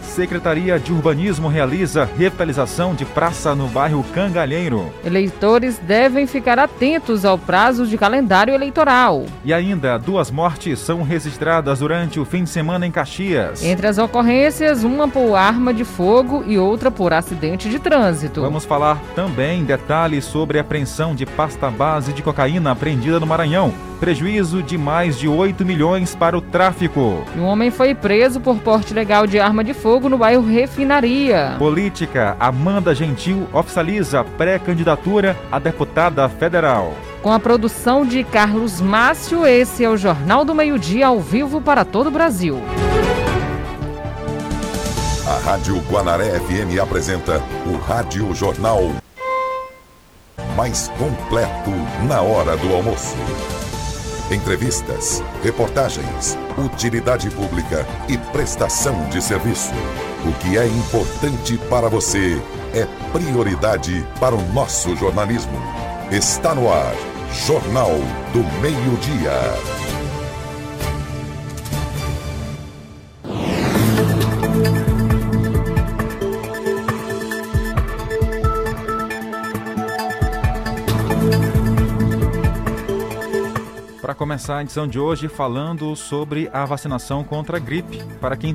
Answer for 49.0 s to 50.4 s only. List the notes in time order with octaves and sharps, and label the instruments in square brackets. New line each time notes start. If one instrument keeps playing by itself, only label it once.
[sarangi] C5